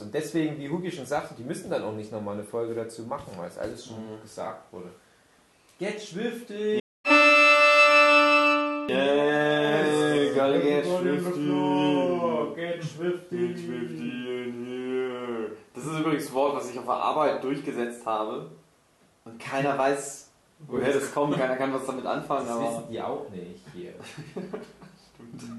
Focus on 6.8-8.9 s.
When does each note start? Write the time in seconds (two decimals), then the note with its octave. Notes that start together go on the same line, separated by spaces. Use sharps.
7.07 D4 E6